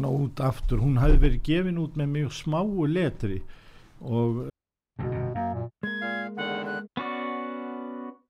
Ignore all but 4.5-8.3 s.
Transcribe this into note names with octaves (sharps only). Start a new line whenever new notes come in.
F#1 D2 G2 B2
G1 F2 C3
F#2 A#3
A#2
G#3 A#3 G#6
A#2 F5
E2 D3 D#3 F#5
F#6
B3 C#4 F#4 D5